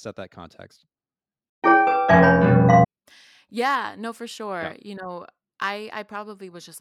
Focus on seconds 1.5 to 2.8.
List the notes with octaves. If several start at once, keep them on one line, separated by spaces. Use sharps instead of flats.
E4 G#4 C#5 G5
B4 D6
F1 C#4 B4 E5 G#5 G#6
C#5 G#5 B5
B2 G3 B3
F5 C6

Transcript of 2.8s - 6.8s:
yeah no for sure you know i i probably was just